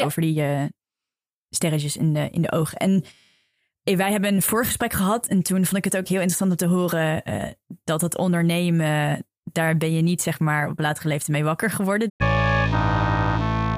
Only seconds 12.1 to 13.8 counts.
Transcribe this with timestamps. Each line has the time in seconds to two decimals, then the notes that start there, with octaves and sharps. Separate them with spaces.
12.21 A1 C#5 D5 G#5
12.72 G2 D#4
13.40 A3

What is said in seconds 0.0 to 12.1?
over die uh, sterretjes in de, in de ogen. En wij hebben een voorgesprek gehad en toen vond ik het ook heel interessant om te horen uh, dat het ondernemen, daar ben je niet zeg maar op latere leeftijd mee wakker geworden.